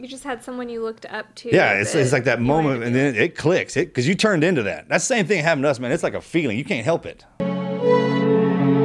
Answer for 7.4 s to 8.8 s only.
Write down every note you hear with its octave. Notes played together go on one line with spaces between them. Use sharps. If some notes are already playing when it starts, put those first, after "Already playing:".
Already playing: C#3 F#3 A3 C#4
C#3 F#3 A3 B4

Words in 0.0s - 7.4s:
You just had someone you looked up to. Yeah, it's, it's like that moment, and then it clicks. It because you turned into that. That same thing happened to us, man. It's like a feeling. You can't help it.